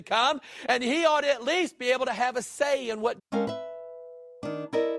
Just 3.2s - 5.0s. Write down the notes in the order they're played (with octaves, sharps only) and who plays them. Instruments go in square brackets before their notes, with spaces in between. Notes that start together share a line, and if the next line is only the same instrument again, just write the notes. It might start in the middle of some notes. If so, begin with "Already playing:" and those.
[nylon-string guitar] G#3 C#4 G4 A4 A#4 F5
B4 E5
D#3 D4
E4 A4 A#4 D5 D#5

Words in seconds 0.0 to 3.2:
come, and he ought to at least be able to have a say in what